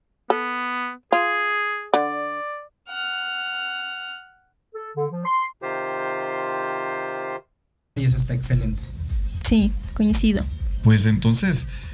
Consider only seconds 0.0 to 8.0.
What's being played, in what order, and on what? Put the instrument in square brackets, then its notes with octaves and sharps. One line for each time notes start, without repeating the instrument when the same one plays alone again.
[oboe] B3 [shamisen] A4
[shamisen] F4 [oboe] G#4
[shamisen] D3 [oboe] D5
[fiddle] F#5 F6
[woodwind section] A4
D3
F3
C6
[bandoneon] C3 D#3 F4 G4 C5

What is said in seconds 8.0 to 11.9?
Y eso está excelente. Sí, coincido. Pues entonces,